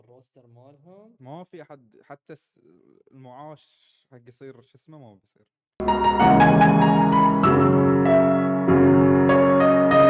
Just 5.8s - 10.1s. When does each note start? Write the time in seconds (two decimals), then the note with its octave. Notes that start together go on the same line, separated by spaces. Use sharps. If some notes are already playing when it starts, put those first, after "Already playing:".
Already playing: C#2 B2 G#3
5.88 A#5
6.04 A#5
6.20 D#2 C#3 E3 G#3 F#5
6.40 G#5
6.61 G#5
6.82 A#5
7.12 B5
7.43 F#2 C#3 F#3 E6
8.05 E5
8.68 F#2 C#3 F#3
9.29 C#5
9.60 D#5
9.91 C#3 D#5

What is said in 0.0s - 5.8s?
ال roster مالهم. ما في أحد حتى س- المعاش حق يصير شو اسمه؟ ما بيصير.